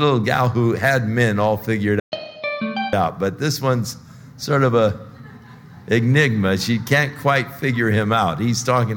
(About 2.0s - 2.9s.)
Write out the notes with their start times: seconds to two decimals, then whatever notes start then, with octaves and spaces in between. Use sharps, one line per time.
2.13 D#5
2.44 D5
2.61 A3
2.76 G5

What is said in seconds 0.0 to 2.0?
little gal who had men all figured